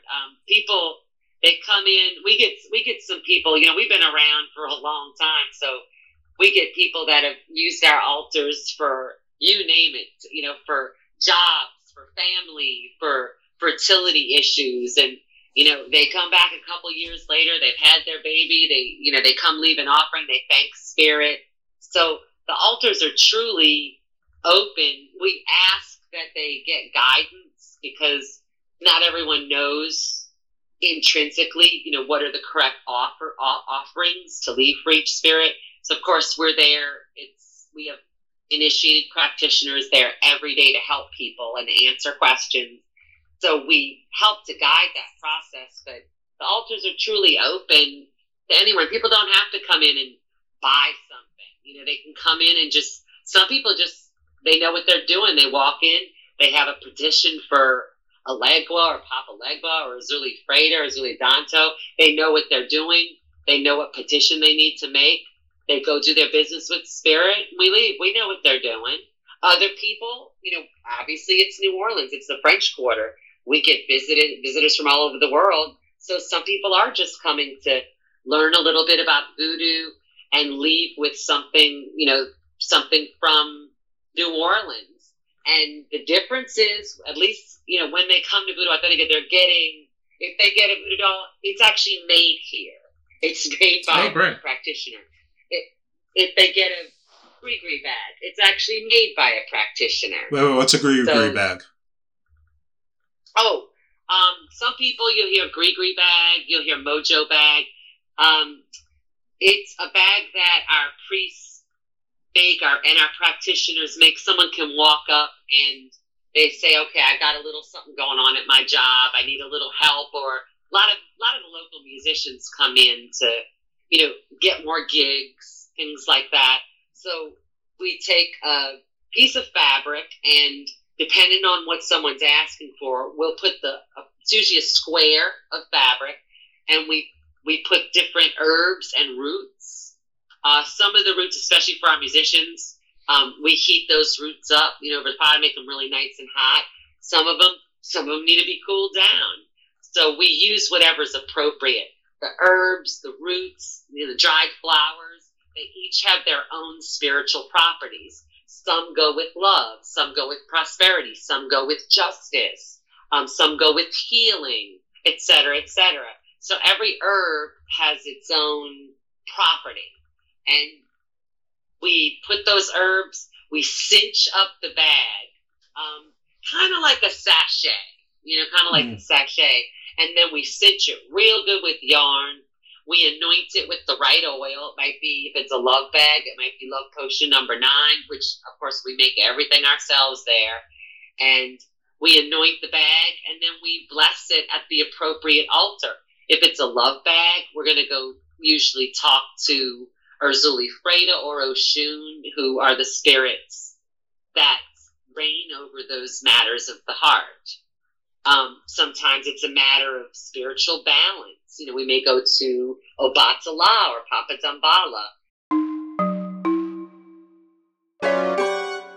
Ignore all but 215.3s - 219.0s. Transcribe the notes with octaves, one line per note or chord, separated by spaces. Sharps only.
D#4
F#3
E4
F#3 C#4 F4 B4 C#5 D5 E5
G4 C5 F#5 B5 C#6